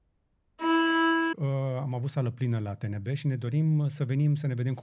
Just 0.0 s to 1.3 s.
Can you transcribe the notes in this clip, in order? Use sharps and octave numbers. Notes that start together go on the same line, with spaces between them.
E4